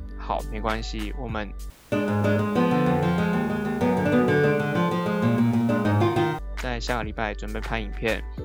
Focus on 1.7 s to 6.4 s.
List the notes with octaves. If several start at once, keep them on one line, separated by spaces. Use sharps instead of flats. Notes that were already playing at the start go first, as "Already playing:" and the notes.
G#3 D4
G#2
G#3 D4
G#3
F3 B3
D3
F2
F3
G#3
D#2
G#3
D#2
F#2 B3
D3
D4
F#2 B3
D3
G#3 D4
D3
F3
F3
G#3
A#2
A#2
A#2
G#3 D4
G#2 D#4
D#3 F4
D#3 F4